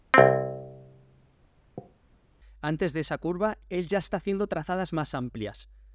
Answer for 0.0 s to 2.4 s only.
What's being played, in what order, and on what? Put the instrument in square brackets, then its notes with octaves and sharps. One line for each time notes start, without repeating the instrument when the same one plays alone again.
[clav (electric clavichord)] C2 C4